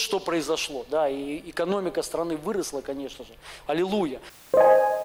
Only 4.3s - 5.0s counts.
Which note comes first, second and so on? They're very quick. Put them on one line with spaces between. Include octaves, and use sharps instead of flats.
C5 D#5 G#5